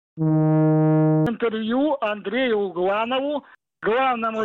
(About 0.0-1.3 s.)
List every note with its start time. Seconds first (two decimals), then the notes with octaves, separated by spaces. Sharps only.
0.19 D#3